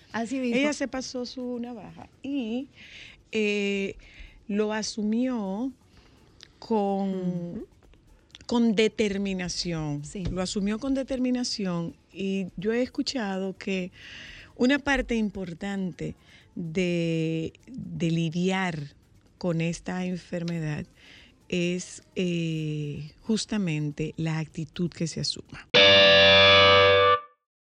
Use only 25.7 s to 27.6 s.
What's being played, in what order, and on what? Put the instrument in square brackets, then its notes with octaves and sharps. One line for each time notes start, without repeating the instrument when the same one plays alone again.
[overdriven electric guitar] B4 D5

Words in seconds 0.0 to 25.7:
Así mismo. Ella se pasó su navaja y eh, lo asumió con, con determinación. Sí. Lo asumió con determinación y yo he escuchado que una parte importante de, de lidiar con esta enfermedad es eh, justamente la actitud que se asuma.